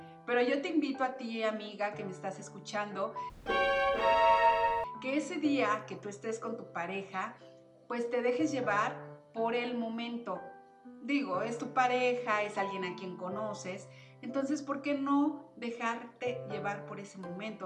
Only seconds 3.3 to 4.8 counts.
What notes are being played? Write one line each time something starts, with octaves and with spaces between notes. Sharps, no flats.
C#5 G5
A#4 C#5 E5 A#5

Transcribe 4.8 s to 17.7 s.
que ese día que tú estés con tu pareja, pues te dejes llevar por el momento, digo, es tu pareja, es alguien a quien conoces, entonces, ¿por qué no dejarte llevar por ese momento?